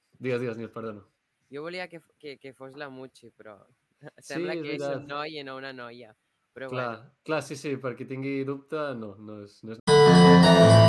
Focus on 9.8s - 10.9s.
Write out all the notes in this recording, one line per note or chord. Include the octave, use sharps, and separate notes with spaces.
D3 B5
F2
B5
F2
E3 A#5
A2
B5